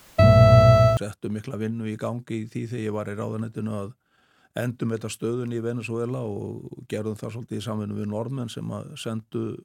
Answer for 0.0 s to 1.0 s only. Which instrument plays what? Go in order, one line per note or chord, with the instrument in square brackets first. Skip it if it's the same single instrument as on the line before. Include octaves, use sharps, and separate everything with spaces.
[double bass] B1 A#2 [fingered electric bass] G2 F#3 A3 [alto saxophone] E5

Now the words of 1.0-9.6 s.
settum mikla vinnu í gangi í því þegar ég var í ráðanettinu að endum þetta stöðun í Venezuela og gerðum það svolítið í samfunnu við norðmenn sem að sendu